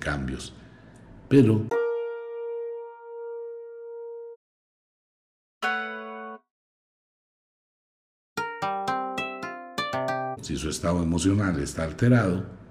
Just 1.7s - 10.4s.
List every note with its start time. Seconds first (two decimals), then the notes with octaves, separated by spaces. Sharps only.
1.71 A#4 D6
5.62 A3 B4 C#5 F#5
8.37 A#4
8.62 G3
8.88 C4
9.18 E5
9.43 F4
9.78 D5
9.93 C3
10.08 G4